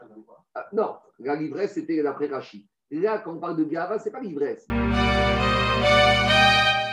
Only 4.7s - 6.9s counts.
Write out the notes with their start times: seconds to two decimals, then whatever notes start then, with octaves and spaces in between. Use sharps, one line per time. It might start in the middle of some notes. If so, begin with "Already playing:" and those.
Already playing: C2 A#2 G3 A#3
4.93 D5 F#5
5.37 C5 D#5
5.82 D5 F#5
6.27 D#5 G5